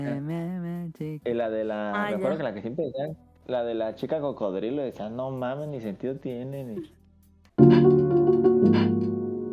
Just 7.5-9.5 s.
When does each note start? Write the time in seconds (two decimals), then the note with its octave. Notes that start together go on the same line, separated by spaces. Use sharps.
7.58 D#2 D3 F#3 F4
7.84 F#4
8.10 F4
8.27 F#4
8.44 F#4
8.62 G#2 F3 A#3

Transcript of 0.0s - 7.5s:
Eh, me- me- chica. Y la de la, Ah, me acuerdo ya. que la que siempre decían, la de la chica cocodrilo, decían, no mames, ni sentido tiene. Ni...